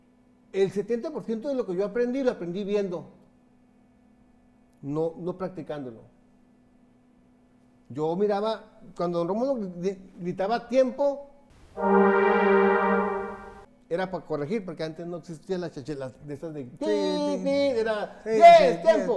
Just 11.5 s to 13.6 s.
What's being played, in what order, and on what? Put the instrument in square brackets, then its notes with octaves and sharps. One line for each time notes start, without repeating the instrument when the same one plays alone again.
[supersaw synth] G3 G#3 G4 A#4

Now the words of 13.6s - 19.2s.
era para corregir, porque antes no existían las chachelas de esas de... sí. Era Sí, 10, sí, diez, tiempo.